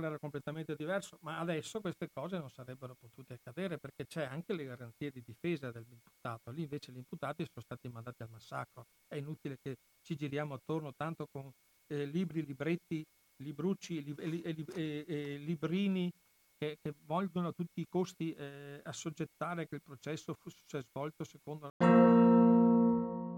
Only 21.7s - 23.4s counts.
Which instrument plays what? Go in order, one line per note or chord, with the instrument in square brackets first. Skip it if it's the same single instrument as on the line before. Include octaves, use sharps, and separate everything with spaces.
[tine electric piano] F3 A#3 C5 A#5 C#6 E6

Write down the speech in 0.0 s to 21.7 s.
era completamente diverso, ma adesso queste cose non sarebbero potute accadere perché c'è anche le garanzie di difesa dell'imputato. Lì invece gli imputati sono stati mandati al massacro. È inutile che ci giriamo attorno tanto con eh, libri, libretti, librucci li, e, e, e, librini che, che, vogliono a tutti i costi eh, assoggettare che il processo fosse svolto secondo